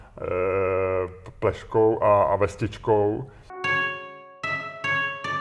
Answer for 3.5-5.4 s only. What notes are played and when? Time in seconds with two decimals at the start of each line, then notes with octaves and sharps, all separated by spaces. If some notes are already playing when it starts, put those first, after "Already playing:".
Already playing: F#4
3.64 C#5
4.43 E5
4.84 C#5
5.24 D5